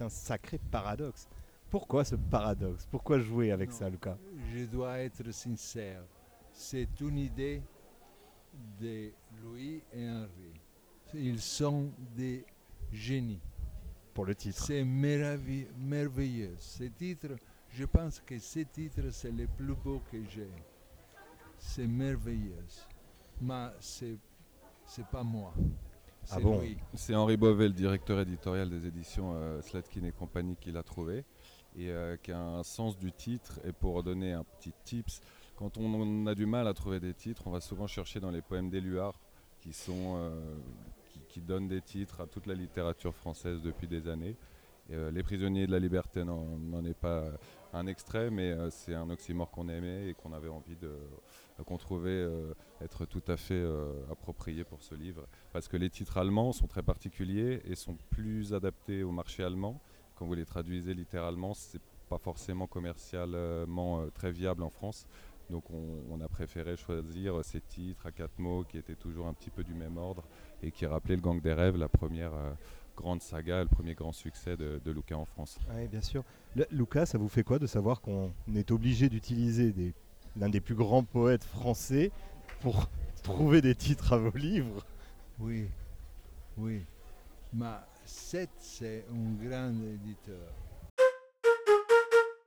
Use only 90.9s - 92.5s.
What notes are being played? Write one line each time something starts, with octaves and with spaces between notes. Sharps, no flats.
C5
A#4
G#4
A#4
A#4